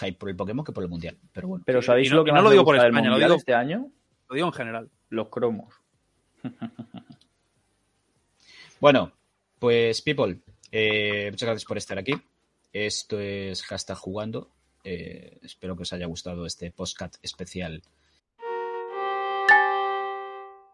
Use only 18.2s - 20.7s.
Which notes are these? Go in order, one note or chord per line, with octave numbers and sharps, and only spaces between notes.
F#4 A#4
G4 C5
G#5 A6